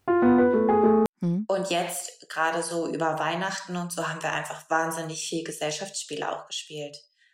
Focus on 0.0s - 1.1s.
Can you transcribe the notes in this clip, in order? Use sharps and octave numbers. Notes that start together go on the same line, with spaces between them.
F4
B3
B4
A3
G#4
A3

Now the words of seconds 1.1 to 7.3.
Mhm. Und jetzt, gerade so über Weihnachten und so, haben wir einfach wahnsinnig viel Gesellschaftsspiele auch gespielt.